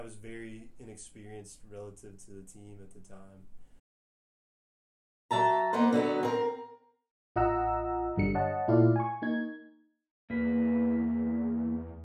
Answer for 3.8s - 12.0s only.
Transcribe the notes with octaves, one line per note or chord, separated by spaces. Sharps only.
F#3 E5 A5 A#5
A#3 B3 D#4 B4 C5
D3 F#3 B3 F#4
C4 A#4
A1 F4 D#5 F#5 A#5 E6
G1 G2 D3 G3 C#7
C#5 D#5 F#5 A5
A#2 A3 E4 F4 D5 F5
G#5 C#6
A#3 D#4 G#6
E2 A#3 B4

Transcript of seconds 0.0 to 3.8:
I was very inexperienced relative to the team at the time.